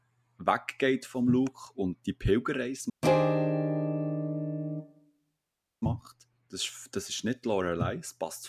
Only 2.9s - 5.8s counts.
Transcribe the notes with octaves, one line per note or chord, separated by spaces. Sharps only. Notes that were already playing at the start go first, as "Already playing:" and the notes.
D#3 D4 E4 G4 G#4 C5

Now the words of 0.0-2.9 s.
weggeht vom Luke und die Pilgerreise